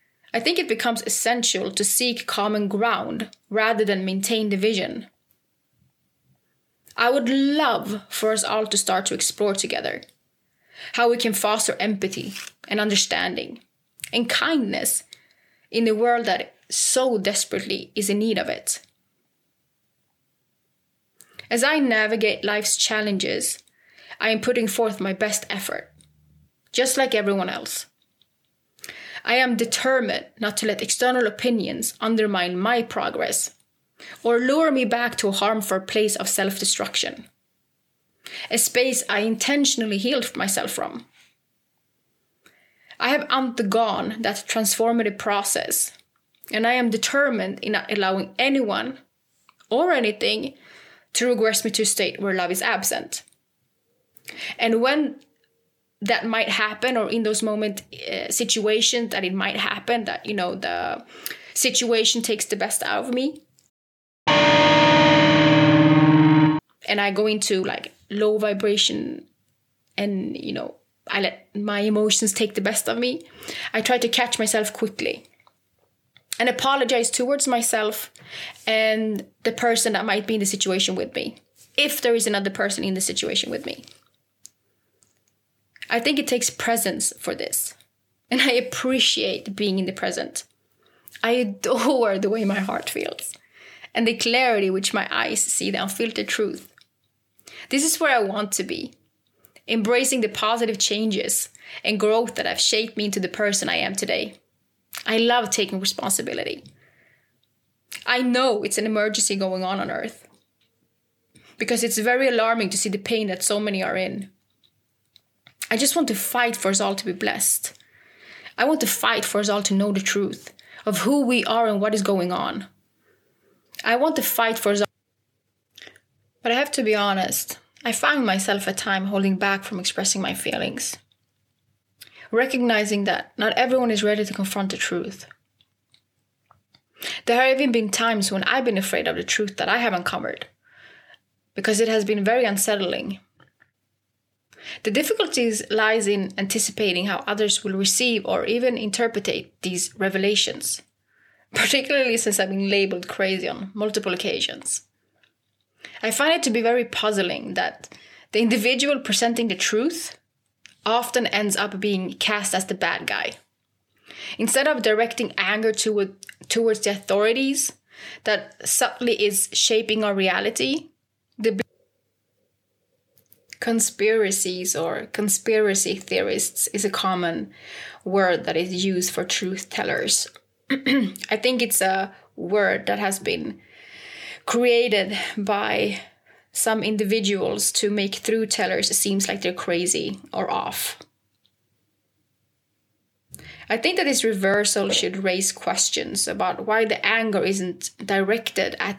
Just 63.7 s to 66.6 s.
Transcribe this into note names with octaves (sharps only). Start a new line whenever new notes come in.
D#3 D4